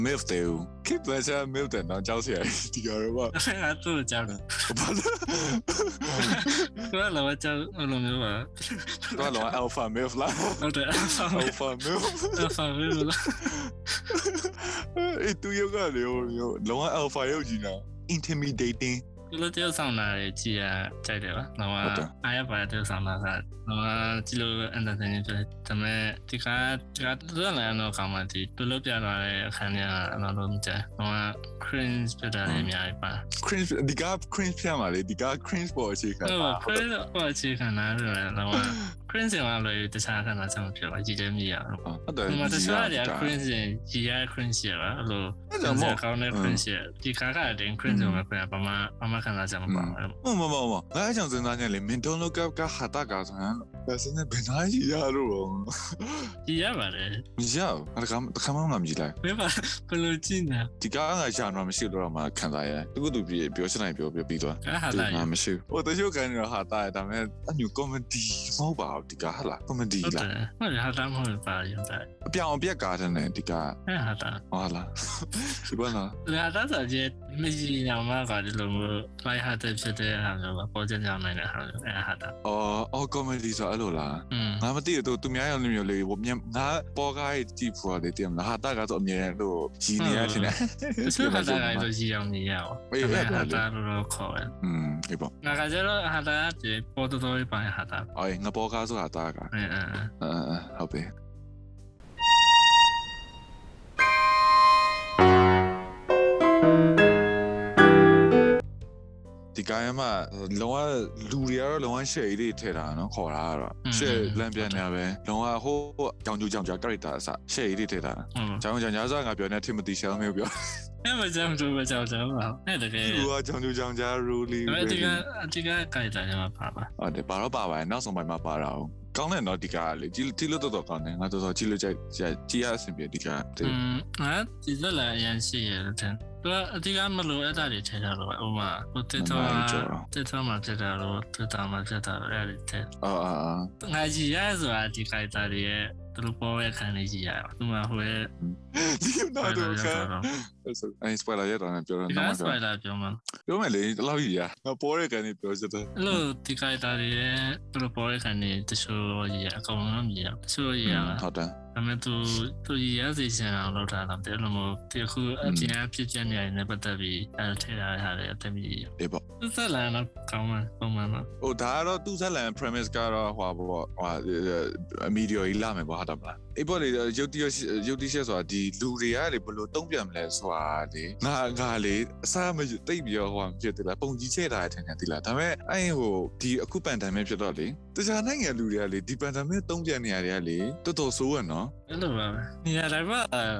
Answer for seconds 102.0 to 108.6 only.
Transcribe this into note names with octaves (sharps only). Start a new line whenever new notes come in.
A#5
D#5 C6 G6 C7 D7
F#2 F#4
F#4 C5
E4 C6
E3 D#4
G#2 G#3 G#6 E7
G2 E3 G4 D6 F#6 G#6
B3 A4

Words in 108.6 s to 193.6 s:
ဒီကမ်းမှာလောကလူတွေကတော့လောကရှယ်လေးထည့်တာနော်ခေါ်တာကတော့ရှယ်လမ်းပြန်နေပဲလောကဟို ကြောင်ကျူကြောင်ကြား character အစရှယ်လေးထည့်တာဟုတ်ကျောင်းကြောင်ကြားဆိုငါပြောနေ Timothy Chalamet ပြော အဲ့မကြမ်းတော့မကြောက်ကြပါအဲ့တကယ်သူကကြောင်ကျူကြောင်ကြား role လေးအဲ့ဒီက အဒီကကြိုက်တယ်မှာပါပါဟုတ်တယ်ဘာတော့ပါပါနောက်ဆုံးပိုင်းမှာပါတာအောင် ကောင်းတယ်နော်ဒီကလေကြည့်ကြည့်လို့တော့တော့ကောင်းတယ်ငါတော်တော်ကြည့်လို့ကြိုက်ကြည့်ရအဆင်ပြေဒီကอืมငါဒီလက်လာအရင်ရှိရတယ်တဲ့သူကအဒီကမလို့အဲ့ဒါတွေထဲထားတော့ဥမာဟိုတက်တော့တက်တော့မှဖြစ်တာလို့တက်တာမှဖြစ်တာအဲ့ဒီထဲအာအာငါကြည့်ရဆိုတာဒီကြိုက်တာတွေရဲ့သူတို့ပေါ်ရဲ့ခံနေကြည့်ရအောင်သူမှဟိုရဲ့ဒီတော့တော့က အဲ spoiler ရတော့ပြောတော့ဒီကနော်စပိုင်လာပြောမှာ ပြောမယ်လေဒီလောက်ကြီးရငါပေါ်ရကန်နေပြောချင်တယ်အဲ့လိုဒီကြိုက်တာတွေရဲ့သူတို့ပေါ်ရဲ့ခံနေတချို့ကြီးရအကုန်လုံးကြီးရတချို့ကြီးရဟုတ်တယ်တဒါပေမဲ့သူသူရရစီချင်အောင်လုပ်တာတော့တယ်လို့မို့ဒီခုအပြင်အဖြစ်ချက်နေရနေပတ်သက်ပြီးအဲထဲထားရတဲ့အတမီ အေးပေါ့သူဆက်လာတော့ကောင်းမှပုံမှန်တော့ဟိုဒါကတော့သူ့ဆက်လန် premise ကတော့ဟွာပေါ့ဟွာ မီဒီယာကြီးလာမယ်ပေါ့ဟုတ်တယ်မလားအေးပေါ့လေရုပ်တရက်ရုပ်တရက်ဆိုတာဒီလူတွေကလေဘယ်လိုတုံ့ပြန်မလဲဆိုတာလေငါငါလေအစားမတိတ်ပြီးတော့ဟွာဖြစ်တယ်လားပုံကြီးချဲ့တာထင်တယ်ဒီလားဒါပေမဲ့အဲ့ဟိုဒီအခုပန်တန်မဲ့ဖြစ်တော့လေတခြားနိုင်ငံလူတွေကလေဒီပန်တန်မဲ့တုံ့ပြန်နေရတယ်လေတော်တော်ဆိုးရနော်အဲ့လိုပါပဲနေရာတိုင်းမှာ